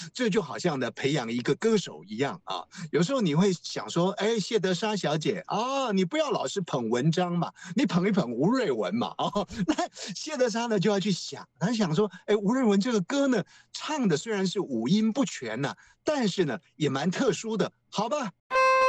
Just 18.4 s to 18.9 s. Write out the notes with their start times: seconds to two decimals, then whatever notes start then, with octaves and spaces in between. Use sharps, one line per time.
18.52 C5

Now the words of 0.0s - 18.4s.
这就好像呢培养一个歌手一样啊。有时候你会想说，哎，谢德莎小姐啊，你不要老是捧文章嘛，你捧一捧吴瑞文嘛啊。那谢德莎呢就要去想，他想说，哎，吴瑞文这个歌呢唱的虽然是五音不全呐，但是呢也蛮特殊的，好吧？